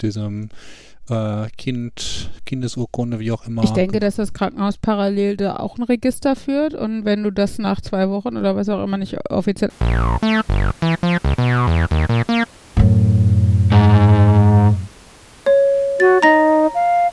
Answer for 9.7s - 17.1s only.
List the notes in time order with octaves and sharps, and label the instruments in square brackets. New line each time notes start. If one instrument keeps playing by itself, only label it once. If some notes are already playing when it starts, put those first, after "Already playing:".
[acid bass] A#1
A3
G1
E3
F3
C#2
B2
E2
D#2
A#2
A#3
[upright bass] F#2 A2
[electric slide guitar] G#2
[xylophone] C#5
[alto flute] F#4 [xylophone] A6
[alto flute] D#4 [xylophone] A#5 A#6
[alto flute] F5